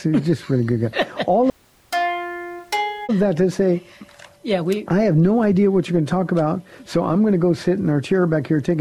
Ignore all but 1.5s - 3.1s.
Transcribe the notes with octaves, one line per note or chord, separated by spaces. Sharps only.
F4
G#4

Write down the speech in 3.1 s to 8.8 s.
of that to say, yeah we I have no idea what you're going to talk about, so I'm going to go sit in our chair back here, take